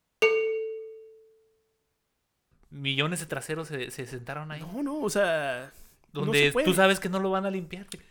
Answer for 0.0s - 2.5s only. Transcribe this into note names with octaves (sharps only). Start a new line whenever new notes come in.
A4 C#7